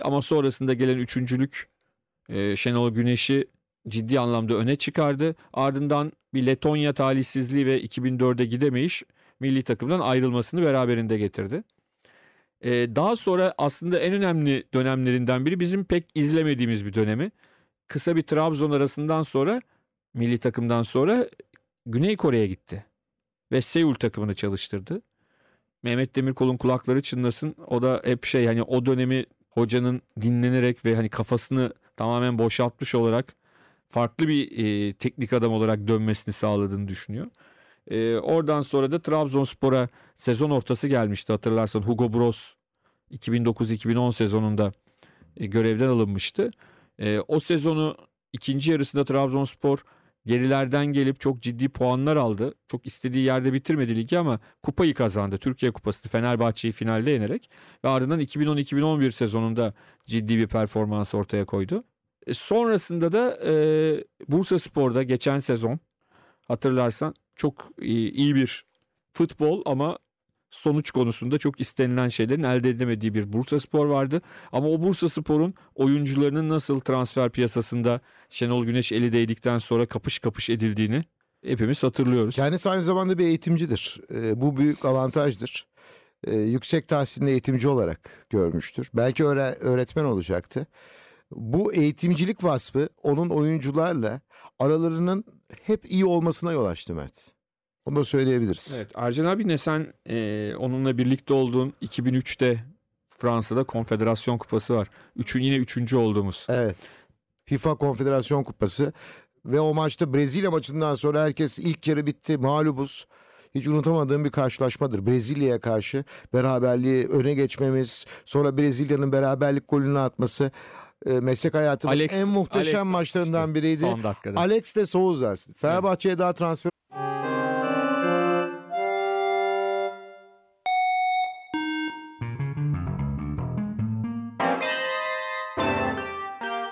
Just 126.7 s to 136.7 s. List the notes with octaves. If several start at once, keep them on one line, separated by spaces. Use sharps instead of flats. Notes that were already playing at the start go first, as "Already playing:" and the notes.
C#3 G4 G#4
D#3 C4 C5
E3 C#4 D5 E6 F#6
F3 C5
G3 F5
F#5
D#4
A#2
C#3
D3
F2
F#1
C#2
D2
E1
G#3
A2
A#3
E3 F3 G3 A#3 C4 C#4
C5 D#5 A5 B5 C6 A#6
E2 G2 C3 A3 C4 A5
G4
A#3 G4 G6